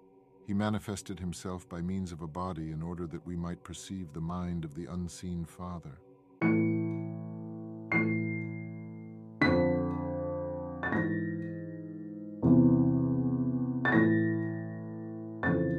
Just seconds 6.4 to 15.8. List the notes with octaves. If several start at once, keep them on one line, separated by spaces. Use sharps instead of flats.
A2 E3 C#7
A2 E3 C7
F2 D3 B6
A6
G#2 E3 A#6
E2 C3 E3
A6
A2 E3 A#6
F2 C#3 E3 A6